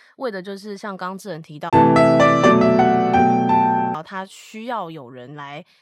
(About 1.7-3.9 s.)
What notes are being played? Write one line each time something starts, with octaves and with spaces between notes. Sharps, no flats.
C3 E3 A3 A5
E5
D5
B2 F#3 A3 D5
E5
F#5
B2 F#3 A3 G5
A5